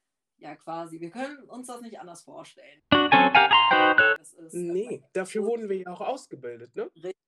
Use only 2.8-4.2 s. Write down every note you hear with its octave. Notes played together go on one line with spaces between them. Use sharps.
D4 F#4
F#3 C4 C#4 A4 G#5
G4 A#4 F5 F#5 G#5
G#4 A#5 C6
D#4 F#4 B4 C5 G5
A4 C#5 F#6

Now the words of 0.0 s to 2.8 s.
ja quasi, wir können uns das nicht anders vorstellen.